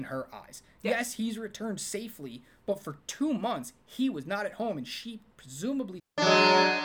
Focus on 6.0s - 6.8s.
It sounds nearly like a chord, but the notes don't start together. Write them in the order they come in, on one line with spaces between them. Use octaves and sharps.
D4 F#3 G#3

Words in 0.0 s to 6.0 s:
her eyes. Yeah. Yes, he's returned safely, but for two months he was not at home, and she presumably